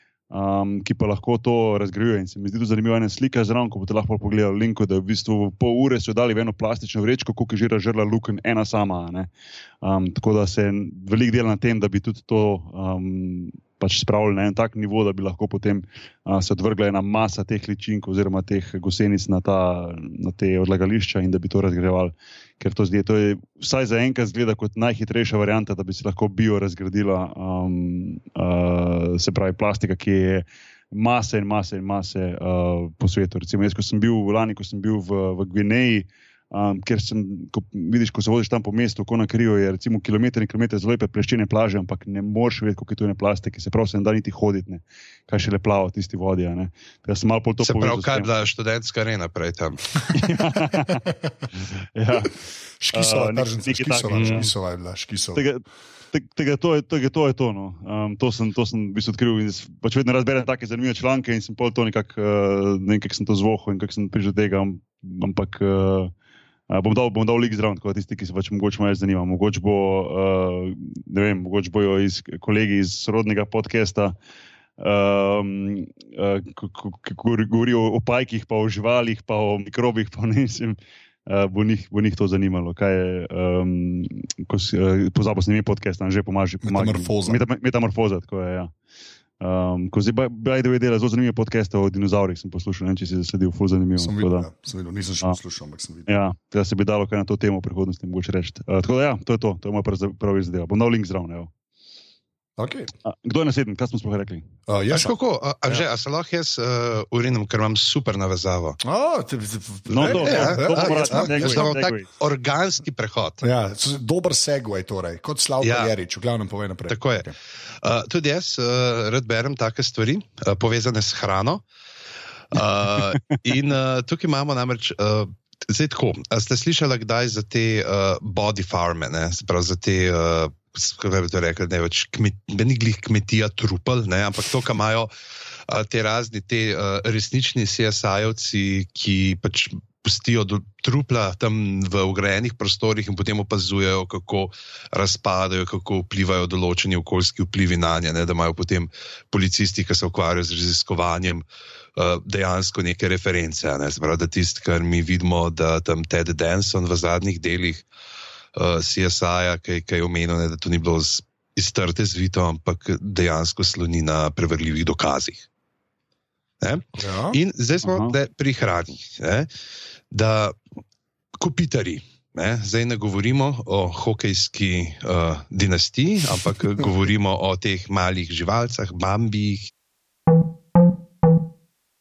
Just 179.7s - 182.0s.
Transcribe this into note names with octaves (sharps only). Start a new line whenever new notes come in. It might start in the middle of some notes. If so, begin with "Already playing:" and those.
E3
F3
E3